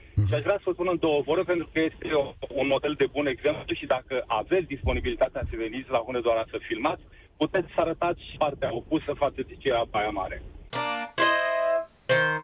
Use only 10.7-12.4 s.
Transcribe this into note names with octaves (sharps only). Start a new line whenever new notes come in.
A#3 D4
E4 C5 D#5
D#3 C5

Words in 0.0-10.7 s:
Mm. Și aș vrea să vă spun în două vorbe, pentru că este o, un model de bun exemplu și dacă aveți disponibilitatea să veniți la Hunedoara să filmați, puteți să arătați și partea opusă față de ce a Baia Mare.